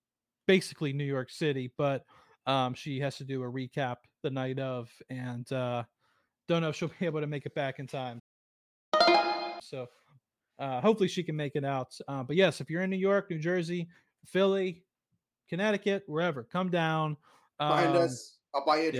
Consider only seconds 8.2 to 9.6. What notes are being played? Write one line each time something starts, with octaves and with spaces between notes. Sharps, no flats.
D#5
F5
F4
G#5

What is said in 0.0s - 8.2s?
basically New York City, but um, she has to do a recap the night of, and uh, don't know if she'll be able to make it back in time.